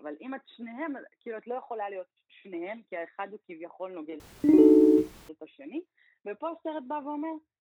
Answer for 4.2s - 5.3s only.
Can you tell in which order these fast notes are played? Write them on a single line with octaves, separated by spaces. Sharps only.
D4 D#4 F#4 A4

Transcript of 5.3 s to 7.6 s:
את השני, ופה הסרט בא ואומר,